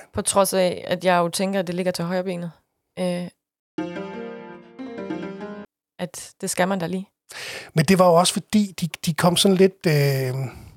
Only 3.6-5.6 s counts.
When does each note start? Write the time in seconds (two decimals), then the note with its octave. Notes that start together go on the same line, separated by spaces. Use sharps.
3.78 F3
3.96 G3
4.13 A#3
4.79 C4
4.86 A#3
4.98 G3
5.10 F3
5.22 G3
5.41 G#3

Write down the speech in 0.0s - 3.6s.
På trods af, at jeg jo tænker, at det ligger til højre benet. Øh,